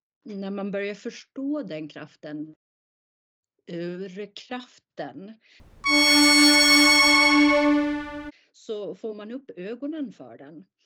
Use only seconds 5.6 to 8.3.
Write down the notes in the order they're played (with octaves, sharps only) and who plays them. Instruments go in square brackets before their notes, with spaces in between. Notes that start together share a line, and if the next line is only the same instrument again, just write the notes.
[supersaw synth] D4 [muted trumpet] C#6